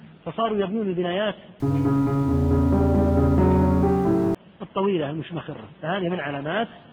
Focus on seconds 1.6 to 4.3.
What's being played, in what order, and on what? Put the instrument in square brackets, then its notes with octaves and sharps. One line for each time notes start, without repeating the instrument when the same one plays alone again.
[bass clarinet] G2 [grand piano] C#3
[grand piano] C#3
C#3
[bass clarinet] E2
[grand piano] C#3
C#3
G3
G3
C#3
F#3
C#4
G4
A2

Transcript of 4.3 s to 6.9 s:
الطويلة المشمخرة. فهذه من علامات